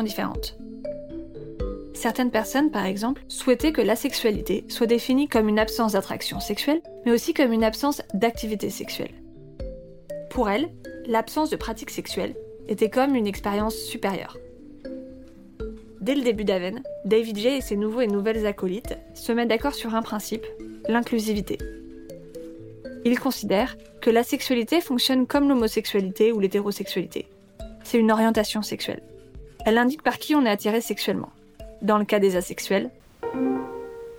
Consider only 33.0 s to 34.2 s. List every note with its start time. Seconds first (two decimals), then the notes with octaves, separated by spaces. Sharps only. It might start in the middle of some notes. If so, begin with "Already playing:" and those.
33.23 A#4
33.34 C4
33.45 G4
33.56 A#4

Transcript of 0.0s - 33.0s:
différentes. Certaines personnes, par exemple, souhaitaient que la sexualité soit définie comme une absence d'attraction sexuelle, mais aussi comme une absence d'activité sexuelle. Pour elles, l'absence de pratique sexuelle était comme une expérience supérieure. Dès le début d'Aven, David J et ses nouveaux et nouvelles acolytes se mettent d'accord sur un principe, l'inclusivité. Ils considèrent que la sexualité fonctionne comme l'homosexualité ou l'hétérosexualité. C'est une orientation sexuelle. Elle indique par qui on est attiré sexuellement. Dans le cas des asexuels,